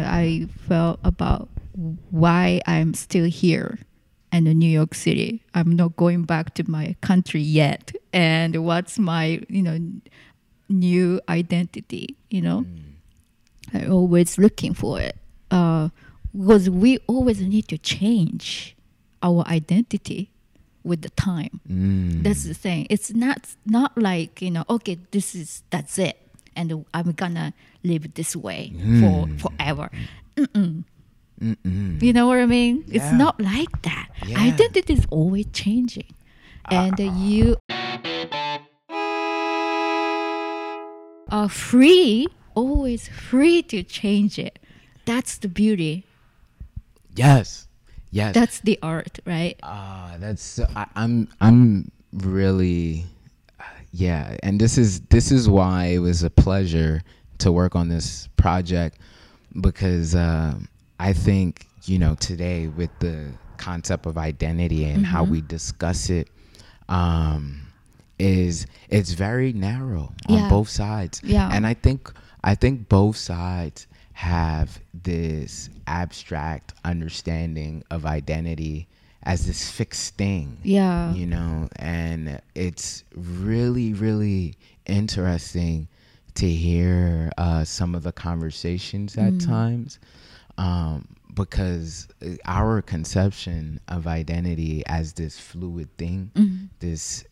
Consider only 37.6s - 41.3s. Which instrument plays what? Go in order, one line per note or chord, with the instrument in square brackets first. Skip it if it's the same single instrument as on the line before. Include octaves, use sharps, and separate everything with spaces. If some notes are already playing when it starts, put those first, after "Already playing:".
[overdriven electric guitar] A#2 F#4
E3 B3
D4 A4
[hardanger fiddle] E4 G#4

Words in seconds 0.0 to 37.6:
I felt about why I'm still here in New York City. I'm not going back to my country yet, and what's my you know new identity? You know. I always looking for it uh, because we always need to change our identity with the time. Mm. That's the thing. It's not not like you know. Okay, this is that's it, and I'm gonna live this way for Mm. forever. Mm-mm. You know what I mean? It's not like that. Yeah. Identity is always changing, and you